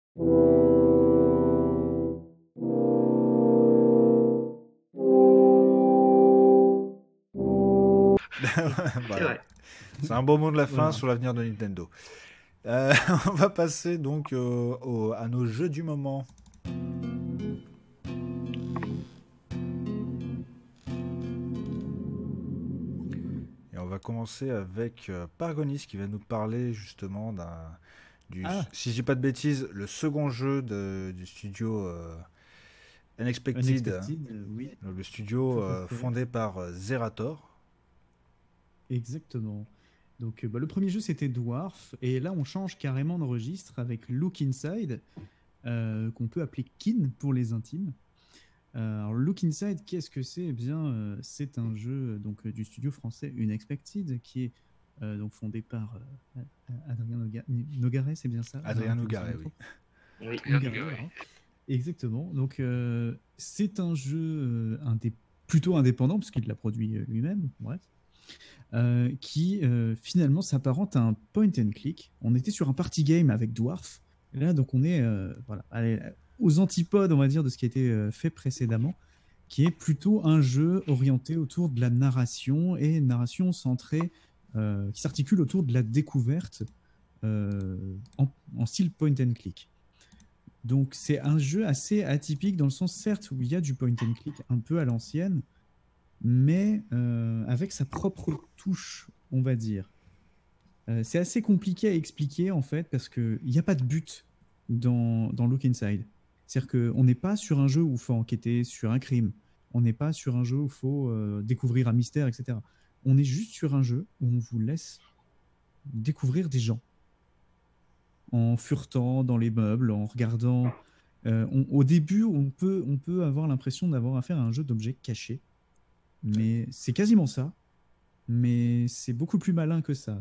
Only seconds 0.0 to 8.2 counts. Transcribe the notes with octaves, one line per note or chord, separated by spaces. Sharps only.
E2 C3 E3
C3 E3 A#3 D4
E3 G3 C4 G4
E2 C3 G3